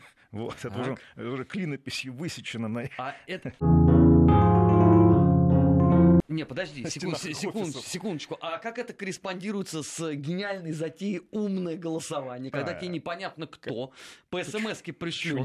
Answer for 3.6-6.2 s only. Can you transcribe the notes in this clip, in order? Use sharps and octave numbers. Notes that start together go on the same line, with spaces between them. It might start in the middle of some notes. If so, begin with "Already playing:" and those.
Already playing: E2 C#3 E3 G#4
E2 C#3 E3
G#2 F3 G#4
F4
F#4
G#2 F3 F4
E4
F4
F2 C#3 F3
F2 C#3 F3
F4
F2 D3 F3 E4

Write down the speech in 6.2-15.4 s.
Не, подожди, секунд, секунд, секундочку. А как это корреспондируется с гениальной затеей умное голосование, когда а, тебе непонятно кто, по смс-ке пришлет?